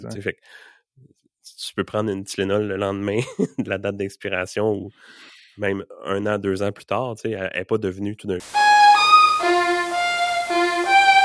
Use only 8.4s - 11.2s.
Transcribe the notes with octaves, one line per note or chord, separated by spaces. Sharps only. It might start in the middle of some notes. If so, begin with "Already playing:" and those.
G#5
D#6
F4
F5
F4
G5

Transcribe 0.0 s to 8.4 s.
tu peux prendre une Tylenol le lendemain de la date d'expiration ou même un an, deux ans plus tard, tu sais, elle n'est pas devenue tout d'un